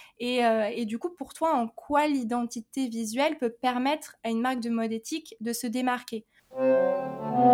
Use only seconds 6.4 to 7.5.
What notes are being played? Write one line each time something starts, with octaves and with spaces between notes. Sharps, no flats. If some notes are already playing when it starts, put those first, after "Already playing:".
C3 C4
F#3
D2
D2
A3
C3 B3